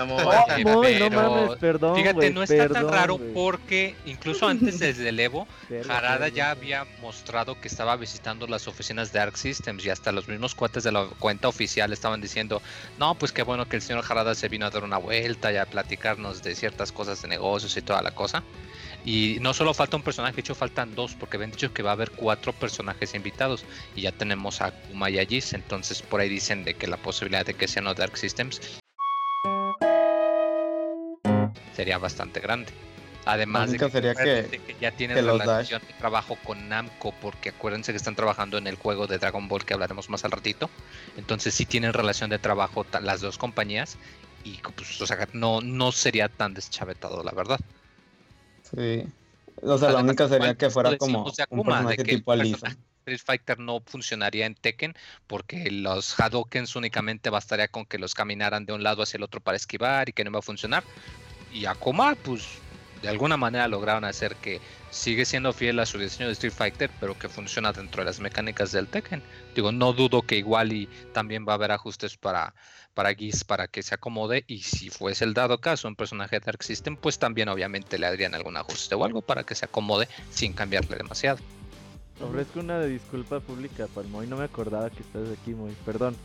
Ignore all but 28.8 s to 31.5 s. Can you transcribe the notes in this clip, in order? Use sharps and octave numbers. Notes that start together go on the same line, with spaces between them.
C#6
G3
E4 D#5 E5 G#5
G#2 C3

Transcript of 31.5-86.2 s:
sería bastante grande. Además de única sería que- acuérdense que ya tienen que relación de trabajo con Namco, porque acuérdense que están trabajando en el juego de Dragon Ball que hablaremos más al ratito. Entonces sí tienen relación de trabajo las dos compañías y pues, o sea, no, no sería tan deschavetado, la verdad. Sí. O sea, la única sería que fuera como de un Akuma, de que el tipo Alisa. Street Fighter no funcionaría en Tekken porque los Hadokens únicamente bastaría con que los caminaran de un lado hacia el otro para esquivar y que no iba a funcionar. Y Akuma, pues de alguna manera lograron hacer que sigue siendo fiel a su diseño de Street Fighter, pero que funciona dentro de las mecánicas del Tekken. Digo, no dudo que igual y también va a haber ajustes para, para Geese para que se acomode. Y si fuese el dado caso, un personaje de Dark System, pues también obviamente le harían algún ajuste o algo para que se acomode sin cambiarle demasiado. Ofrezco una disculpa pública Moy. No me acordaba que estás aquí, Moy. Perdón.